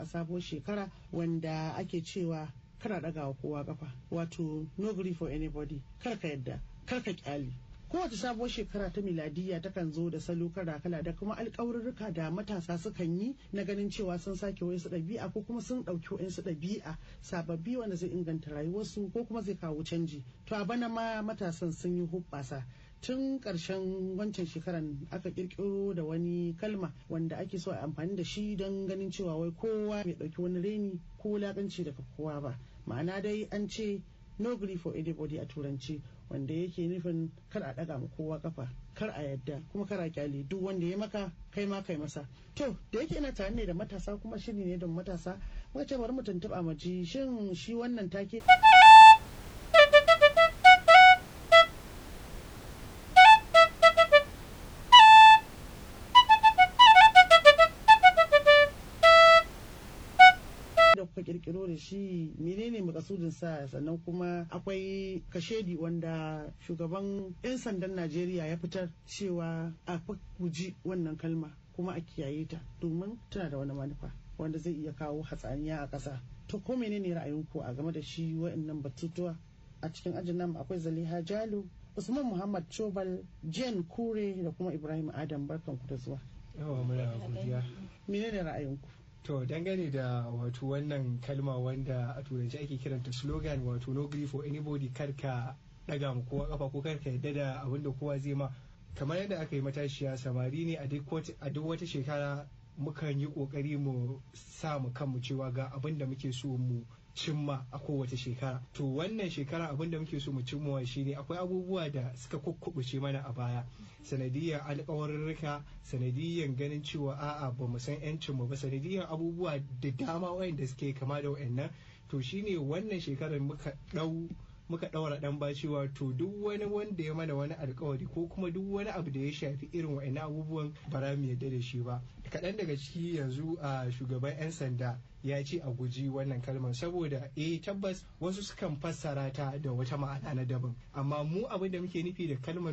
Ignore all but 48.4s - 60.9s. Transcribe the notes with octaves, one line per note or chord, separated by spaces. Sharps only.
F#5
A5
F#5
A5
E5
D5
D5
E5
D5
E5
F#5
E5
F#5
E5
F#5
A5
E5
E5
E5
D5
B5
A5
B5
A5
A5
F#5
B5
A5
F#5
A5
F#5
E5
D5
E5
A5
F#5
E5
D5
D5
E5
F#5
E5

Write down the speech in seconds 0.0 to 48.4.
sabuwar shekara wanda ake cewa kana daga wa kowa kafa wato no grief for anybody kar ka yadda kar ka ƙyale. Kowace sabuwar shekara ta miladiyya takan zo da salo kala kala da kuma alƙawarurruka da matasa sukan yi na ganin cewa sun sake wasu ɗabi'a ko kuma sun ɗauki wasu ɗabi'a sababbi wanda zai inganta rayuwarsu ko kuma zai kawo canji. To a bana ma matasan sun yi hubbasa. Tun ƙarshen wancan shekaran aka kirkiro da wani kalma wanda ake so a amfani da shi don ganin cewa wai kowa bai ɗauki wani reni ko wulaƙanci daga kowa ba. Ma'ana dai an ce no grief for anybody a turanci wanda yake nufin kar a ɗaga ma kowa kafa kar a yadda kuma kar a ƙyale duk wanda ya maka kai ma kai masa. To da yake ina tare ne da matasa kuma shiri ne don matasa muka ce bari mu tuntuɓa mu ji shin shi wannan take